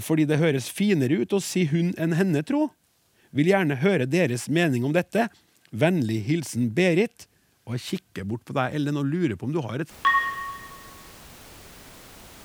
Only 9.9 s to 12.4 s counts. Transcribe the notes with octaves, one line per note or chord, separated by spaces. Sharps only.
C#6 A#6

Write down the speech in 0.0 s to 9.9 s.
fordi det høres finere ut å si hun enn henne, tro? Vil gjerne høre deres mening om dette. Vennlig hilsen Berit. Og jeg kikker bort på deg, Ellen, og lurer på om du har et